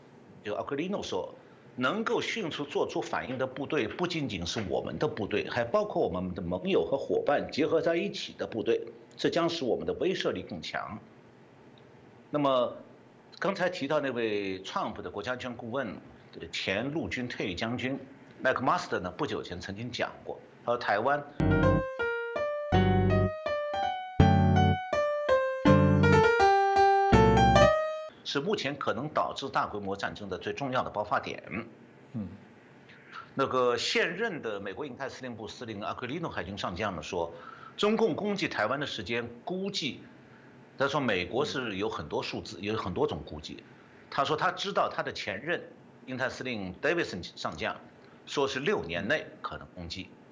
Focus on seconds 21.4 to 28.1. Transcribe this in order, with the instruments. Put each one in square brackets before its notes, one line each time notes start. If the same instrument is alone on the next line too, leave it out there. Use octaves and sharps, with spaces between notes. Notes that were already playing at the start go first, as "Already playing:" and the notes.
Already playing: [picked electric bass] G1 F#2 D#3
[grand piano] A#4
C5
A#4
D5
[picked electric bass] G1 G2 F#3 [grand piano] F#5
[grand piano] D#5
D5
G5
F#5
[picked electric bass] F#2 D3 F#3 A3 [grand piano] G5
[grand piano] F#5
D5
C5
[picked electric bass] F#2 D3 G3 D4 [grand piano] C5
[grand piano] A#4
A4
A#4
G4
G4
[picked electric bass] C2 A#2 F#3 A#3 [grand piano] A4
[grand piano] G5
D5
D#5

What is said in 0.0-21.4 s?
就 Aquilino 说。能够迅速做出反应的部队，不仅仅是我们的部队，还包括我们的盟友和伙伴结合在一起的部队，这将使我们的威慑力更强。那么，刚才提到那位 Trump 的国家安全顾问，前陆军退役将军 McMaster 呢，不久前曾经讲过，他说台湾